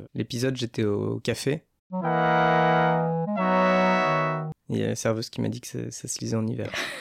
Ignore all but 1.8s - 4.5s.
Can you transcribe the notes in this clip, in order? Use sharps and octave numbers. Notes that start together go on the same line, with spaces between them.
F#3
E3 A#3 E4 A#4 D#5 F#5
G#3
F#3 B3 D#4 F#4 C#5 E5
D#3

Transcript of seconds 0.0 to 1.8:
l'épisode, j'étais au café.